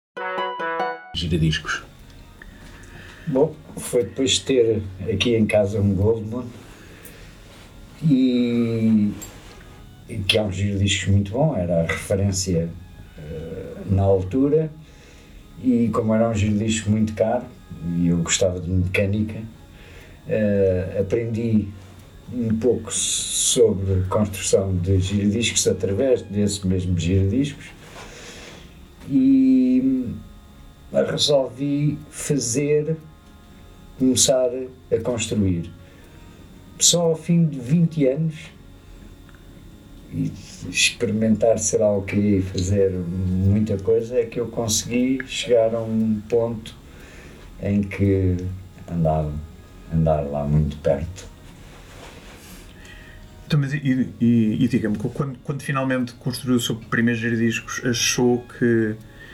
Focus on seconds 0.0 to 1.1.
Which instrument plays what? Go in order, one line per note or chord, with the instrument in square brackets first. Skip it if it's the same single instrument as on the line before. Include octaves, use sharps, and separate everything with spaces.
[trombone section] F#3 [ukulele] B4
[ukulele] B5
[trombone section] E3 [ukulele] B4
[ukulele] F#5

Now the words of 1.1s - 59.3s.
giradiscos? Bom, foi depois de ter aqui em casa um Goldman e, e que é um giradiscos muito bom, era a referência uh, na altura. E como era um giradiscos muito caro e eu gostava de mecânica, uh, aprendi um pouco sobre construção de giradiscos através desse mesmo giradiscos. E resolvi fazer começar a construir. Só ao fim de 20 anos e experimentar sei lá o que fazer muita coisa é que eu consegui chegar a um ponto em que andava andar lá muito perto. Então, mas e, e, e diga-me, quando, quando finalmente construiu o seu primeiro giradiscos, achou que